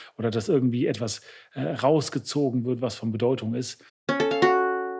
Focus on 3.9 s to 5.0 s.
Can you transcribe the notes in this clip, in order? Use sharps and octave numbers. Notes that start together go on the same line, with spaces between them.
C#4
A4
F5
F#4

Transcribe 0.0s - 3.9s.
oder dass irgendwie etwas äh, rausgezogen wird, was von Bedeutung ist.